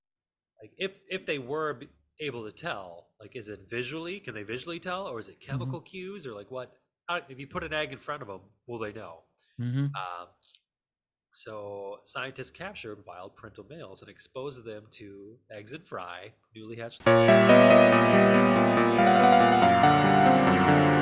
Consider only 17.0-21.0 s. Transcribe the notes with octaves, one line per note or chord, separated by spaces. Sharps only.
A#2 C#5
G3 E5
B3 D#5
A#2 D#5
A#2
G3
B3
A#2
A#2
G3 F5
F#5
F5
B3 F#5
F5
A#2
F#5
F#2 F5
D3 F#5
G3
C4
F#2
D3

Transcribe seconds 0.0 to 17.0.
like if if they were able to tell, like is it visually? Can they visually tell, or is it chemical cues, or like what? How, if you put an egg in front of them, will they know? hmm Um, so scientists captured wild parental males and exposed them to eggs and fry, newly hatched